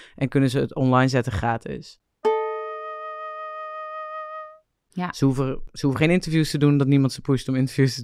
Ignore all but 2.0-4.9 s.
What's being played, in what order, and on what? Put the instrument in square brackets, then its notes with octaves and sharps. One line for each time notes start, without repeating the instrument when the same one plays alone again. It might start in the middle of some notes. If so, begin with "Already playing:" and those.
[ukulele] A4 [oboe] D#5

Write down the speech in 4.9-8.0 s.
Ja. Ze, hoeven, ze hoeven geen interviews te doen, dat niemand ze pusht om interviews te